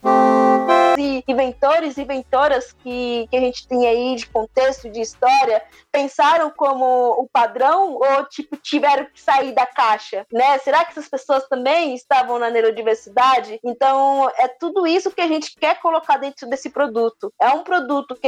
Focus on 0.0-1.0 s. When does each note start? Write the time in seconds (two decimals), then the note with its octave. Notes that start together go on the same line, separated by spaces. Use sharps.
0.05 A3 C4 G4
0.68 F4 C5 E5 G5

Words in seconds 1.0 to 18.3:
inventores e inventoras que, que a gente tem aí de contexto, de história, pensaram como o padrão ou tipo tiveram que sair da caixa, né? Será que essas pessoas também estavam na neurodiversidade? Então, é tudo isso que a gente quer colocar dentro desse produto. É um produto que